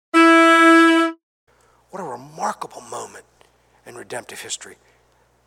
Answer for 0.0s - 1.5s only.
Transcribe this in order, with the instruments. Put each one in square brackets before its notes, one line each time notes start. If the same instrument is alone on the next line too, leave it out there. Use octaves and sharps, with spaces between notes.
[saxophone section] E4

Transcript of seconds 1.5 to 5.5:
what a remarkable moment in redemptive history.